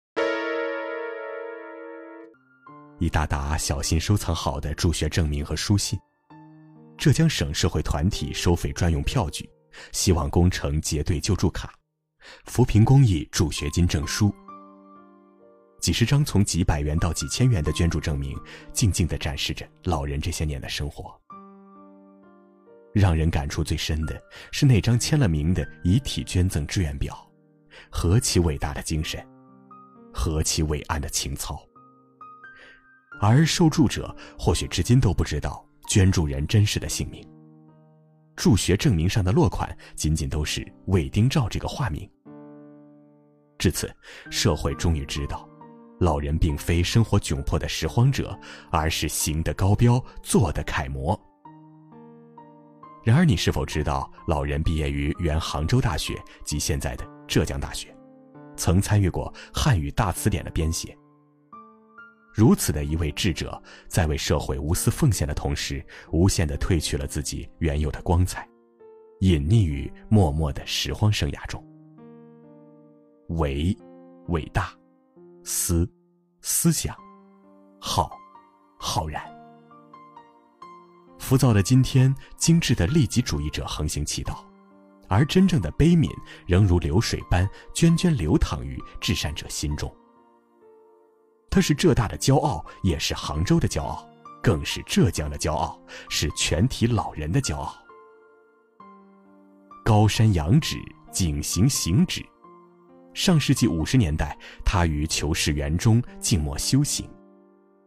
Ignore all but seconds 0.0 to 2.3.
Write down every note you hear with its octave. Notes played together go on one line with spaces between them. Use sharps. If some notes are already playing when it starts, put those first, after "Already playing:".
E4 A4 A#4 C#5 D#5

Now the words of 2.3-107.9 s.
一沓沓小心收藏好的助学证明和书信，浙江省社会团体收费专用票据，希望工程结对救助卡。扶贫公益助学金证书，几十张从几百元到几千元的捐助证明，静静地展示着老人这些年的生活。让人感触最深的是那张签了名的遗体捐赠志愿表，何其伟大的精神，何其伟岸的情操。而受助者或许至今都不知道捐助人真实的姓名，助学证明上的落款仅仅都是魏丁照这个化名。至此，社会终于知道，老人并非生活窘迫的拾荒者，而是行的高标、做的楷模。然而，你是否知道，老人毕业于原杭州大学及现在的浙江大学，曾参与过汉语大词典的编写。如此的一位智者，在为社会无私奉献的同时，无限的褪去了自己原有的光彩，隐匿于默默的拾荒生涯中。伟，伟大；思，思想；浩，浩然。浮躁的今天，精致的利己主义者横行其道，而真正的悲悯仍如流水般涓涓流淌于至善者心中。他是浙大的骄傲，也是杭州的骄傲，更是浙江的骄傲，是全体老人的骄傲。高山仰止，景行行止。上世纪五十年代，他于求是园中静默修行。